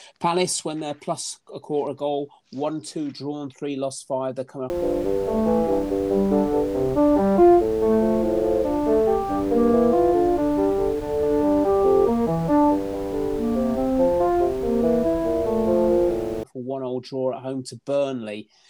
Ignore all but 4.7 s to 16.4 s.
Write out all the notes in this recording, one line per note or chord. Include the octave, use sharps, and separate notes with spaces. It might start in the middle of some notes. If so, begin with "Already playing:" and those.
Already playing: F3
G2
G2
A3
E3
G2
G2
G3
D3
G2
C3
D4
G3
F4
A2
A3
F3
A2
F3
D4
A3
G4
G2
A#3
E3
F4
D3
D4
G3
D3
D3
D4
G3
G4
F2
A#3
E3
D4
G2
G3
D3
A#3
C3
C4
F3
F4
C3
A#3
E3
E4
A#2
A3
F3
A#2
A2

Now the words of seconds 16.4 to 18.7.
for 1 0 draw at home to Burnley.